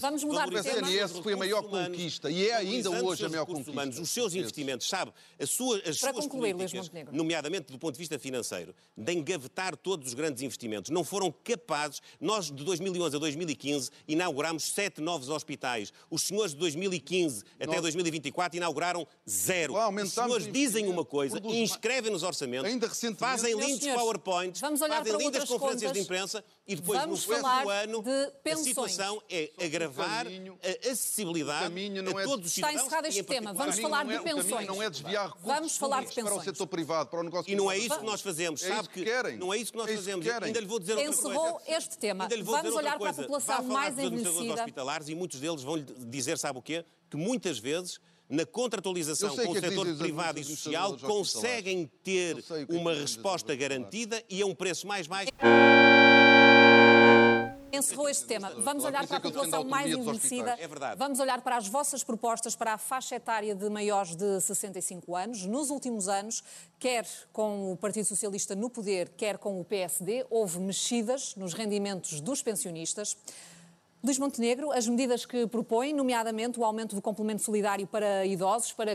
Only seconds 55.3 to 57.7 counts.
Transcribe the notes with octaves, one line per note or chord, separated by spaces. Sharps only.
A#2 C#4 G5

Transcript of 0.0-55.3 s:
Vamos mudar o SNS foi a maior conquista e é ainda hoje a maior conquista. Humanos, os seus investimentos, sabe, as suas, as para suas concluir, políticas, nomeadamente do ponto de vista financeiro, de engavetar lançar todos os grandes investimentos. Não foram capazes. Nós, de 2011 a 2015, inaugurámos sete novos hospitais. Os senhores de 2015 até Nós... 2024 inauguraram zero. Os senhores dizem uma coisa, inscrevem nos orçamentos, Ainda fazem lindos PowerPoints, Vamos olhar fazem lindas conferências contas. de imprensa e depois, Vamos no próximo falar ano, de a pensões. situação é agravar caminho- a acessibilidade caminho não a é- todos os Está cidadãos encerrado e, este em tema. Vamos O caminho falar de é- pensões. não é desviar recursos Vamos falar de públicos para o pensões. setor privado, para o negócio E não é isso que nós fazemos, É sabe que querem. Não é isso que nós É isso que fazemos. querem. Ainda lhe vou dizer outra Encerrou coisa. este tema. Vamos olhar para a população Vá falar mais envelhecida. hospitalares e muitos deles vão lhe dizer, sabe o quê? Que muitas vezes na contratualização com o que é setor privado e social conseguem ter é uma resposta é garantida e a um preço mais baixo.